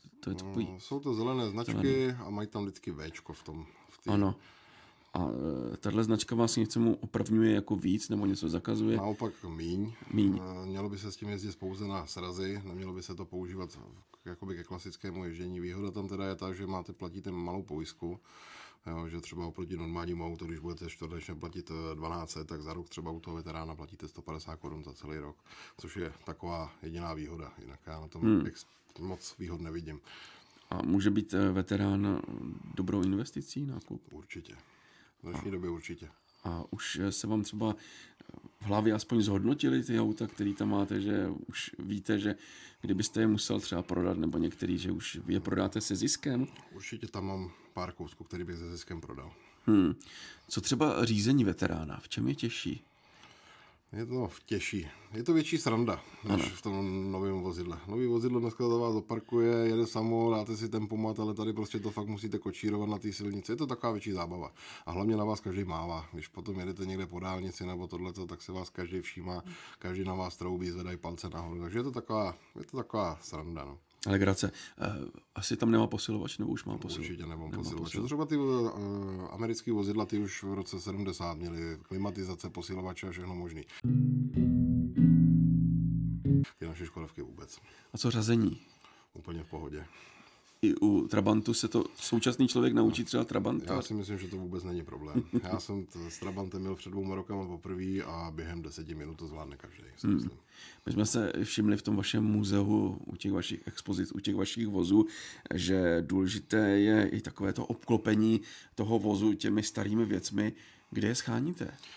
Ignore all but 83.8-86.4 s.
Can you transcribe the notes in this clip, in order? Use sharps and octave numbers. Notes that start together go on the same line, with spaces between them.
B2 D3
E1 A#1 B2
A#1 E3 B3 C#4
G#1 E2 C#3